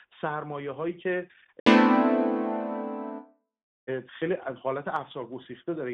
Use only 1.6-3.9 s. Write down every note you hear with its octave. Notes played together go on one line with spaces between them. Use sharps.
A3 B3 C4 D4 E4